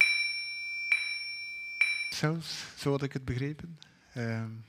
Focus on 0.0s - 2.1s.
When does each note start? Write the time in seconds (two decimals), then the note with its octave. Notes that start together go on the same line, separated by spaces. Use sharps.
0.01 D7
0.92 D7
1.81 D7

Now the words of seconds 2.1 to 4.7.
zelfs, zo had ik het begrepen? Ehm,